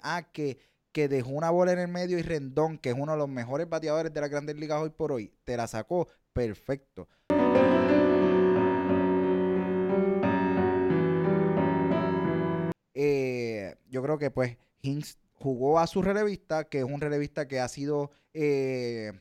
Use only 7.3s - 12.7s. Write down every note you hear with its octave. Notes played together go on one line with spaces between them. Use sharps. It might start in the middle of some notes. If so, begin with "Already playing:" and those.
Already playing: F#2 D4
B3
F#2 C4
E4
F#3 D4
F#3
F#2
F#2
F#3
F#3
G3
F#2
F#2 F#4
E3
G3
F#2
F#2 E4
E3